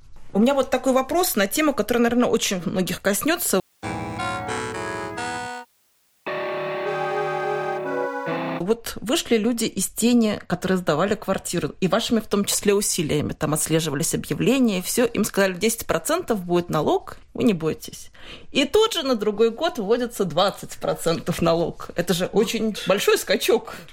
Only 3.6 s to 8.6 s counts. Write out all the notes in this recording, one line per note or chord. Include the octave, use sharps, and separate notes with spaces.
A#1 E2 G#2 E3 G5
A#3 C#4 F4 F#5
B2 A4
F#3 E4 G#4
B3 A#5
F#4 D5 D#5
G#4 G5
C#4 B4
E3 C4